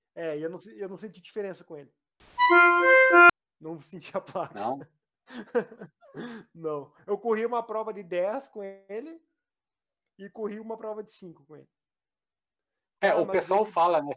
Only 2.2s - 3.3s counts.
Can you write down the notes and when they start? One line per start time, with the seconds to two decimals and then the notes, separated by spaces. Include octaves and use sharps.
2.38 B5
2.48 F4 C6
2.79 C5
3.09 F4